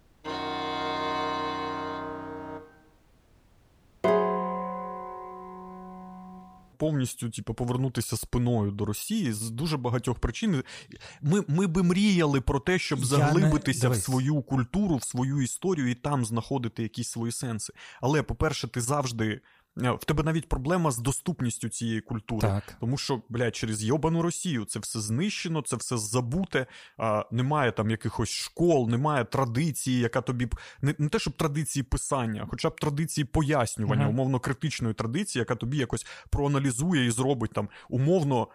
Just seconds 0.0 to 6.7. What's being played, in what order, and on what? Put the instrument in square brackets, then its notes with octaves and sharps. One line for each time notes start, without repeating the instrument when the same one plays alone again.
[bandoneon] F#2 D#3 D#4 [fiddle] F4 F#4
[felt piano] F#3 [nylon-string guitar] G#4 C5 [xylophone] E5 [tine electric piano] F#5 B5 C6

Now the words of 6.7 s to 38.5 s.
повністю типу, повернутися спиною до Росії з дуже багатьох причин. Ми ми би мріяли про те, щоб заглибитися не... в свою культуру, в свою історію і там знаходити якісь свої сенси. Але, по-перше, ти завжди в тебе навіть проблема з доступністю цієї культури. Так. Тому що, блядь, через йобану Росію це все знищено, це все забуте. А, Немає там якихось школ, немає традиції, яка тобі б не, не те, щоб традиції писання, хоча б традиції пояснювання, uh-huh. умовно критичної традиції, яка тобі якось проаналізує і зробить там, умовно,